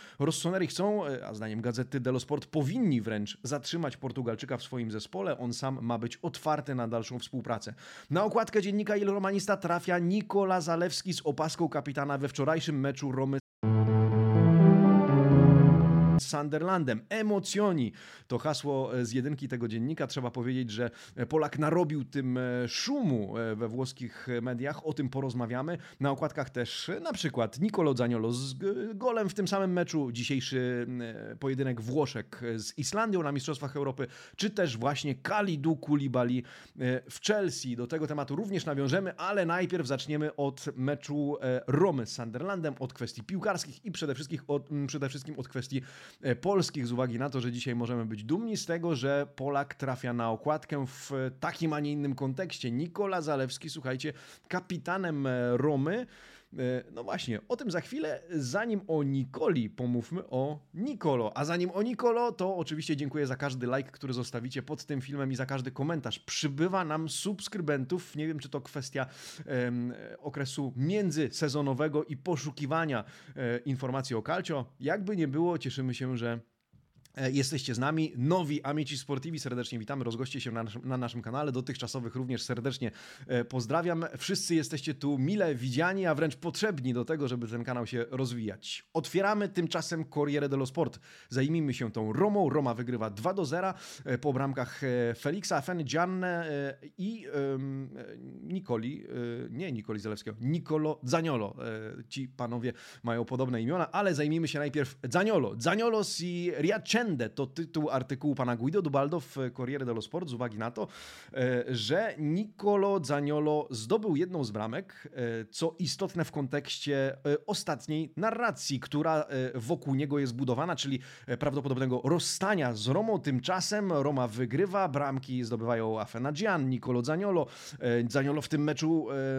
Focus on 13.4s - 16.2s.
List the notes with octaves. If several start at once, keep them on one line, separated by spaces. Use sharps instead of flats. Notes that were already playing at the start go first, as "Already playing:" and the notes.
A2
A2
A2
E3
G3
D4
C#3
E2
E2
E2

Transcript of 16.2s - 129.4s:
z Sunderlandem. Emocjoni to hasło z jedynki tego dziennika. Trzeba powiedzieć, że Polak narobił tym e, szumu e, we włoskich mediach. O tym porozmawiamy. Na okładkach też na przykład Nicolo Zaniolo z golem w tym samym meczu. Dzisiejszy e, pojedynek Włoszek z Islandią na Mistrzostwach Europy, czy też właśnie Kalidu Kulibali e, w Chelsea. Do tego tematu również nawiążemy, ale najpierw zaczniemy od meczu e, Romy z Sunderlandem, od kwestii piłkarskich i przede wszystkim od, przede wszystkim od kwestii e, polskich, z uwagi na to, że dzisiaj możemy być dumni z tego, że Polak trafia na okładkę w takim, a nie innym kontekście. Nikola Zalewski, słuchajcie, kapitanem Romy. E, no właśnie, o tym za chwilę. Zanim o Nikoli, pomówmy o Nikolo. A zanim o Nikolo, to oczywiście dziękuję za każdy like, który zostawicie pod tym filmem i za każdy komentarz. Przybywa nam subskrybentów. Nie wiem, czy to kwestia um, okresu międzysezonowego i poszukiwania um, informacji o Calcio. Jakby nie było, cieszymy się, że E, jesteście z nami, nowi Amici Sportivi, serdecznie witamy, rozgoście się na, na, naszym kanale, dotychczasowych również serdecznie e, pozdrawiam. Wszyscy jesteście tu mile widziani, a wręcz potrzebni do tego, żeby ten kanał się rozwijać. Otwieramy tymczasem Corriere dello Sport. Zajmijmy się tą Romą. Roma wygrywa 2 do 0 e, po bramkach Felixa Fengianne i um, Nikoli, nie Nikoli Zalewskiego, Nicolo Zaniolo. Ci panowie mają podobne imiona, ale zajmijmy się najpierw Zaniolo. Zaniolo i Riacenza leggende to tytuł artykułu pana Guido Dubaldo w Corriere dello Sport z uwagi na to, że Nicolo Zaniolo zdobył jedną z bramek, co istotne w kontekście ostatniej narracji, która wokół niego jest budowana, czyli prawdopodobnego rozstania z Romą. Tymczasem Roma wygrywa, bramki zdobywają Afena Gian, Nicolo Zaniolo. Zaniolo w tym meczu